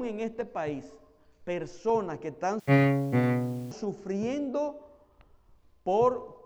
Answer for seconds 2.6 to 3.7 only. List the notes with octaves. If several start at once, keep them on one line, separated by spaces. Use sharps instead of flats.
C#3
B2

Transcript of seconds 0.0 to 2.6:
en este país, personas que están